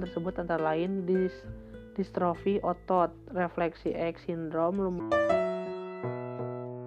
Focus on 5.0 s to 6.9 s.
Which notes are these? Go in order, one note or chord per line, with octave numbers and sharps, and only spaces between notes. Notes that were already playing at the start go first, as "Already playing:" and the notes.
Already playing: A2
D5
F#3 E5
F#3
B2
B2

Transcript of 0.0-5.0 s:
tersebut antara lain dis distrofi otot, refleksi X sindrom,